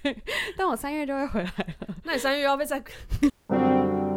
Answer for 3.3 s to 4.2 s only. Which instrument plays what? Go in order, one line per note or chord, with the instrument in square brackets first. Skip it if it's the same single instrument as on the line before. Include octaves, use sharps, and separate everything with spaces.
[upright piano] F#2 D3 G3 D4 F#4 [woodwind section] C4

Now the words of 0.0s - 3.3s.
但我三月就会回来了。那你三月要被在隔